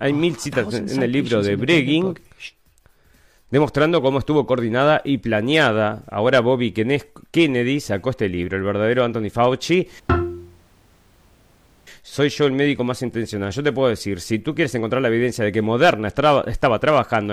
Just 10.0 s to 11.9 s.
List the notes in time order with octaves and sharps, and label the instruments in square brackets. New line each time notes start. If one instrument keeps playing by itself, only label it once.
[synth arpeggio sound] F2 F4 E6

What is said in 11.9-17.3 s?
Soy yo el médico más intencional. Yo te puedo decir, si tú quieres encontrar la evidencia de que Moderna estaba trabajando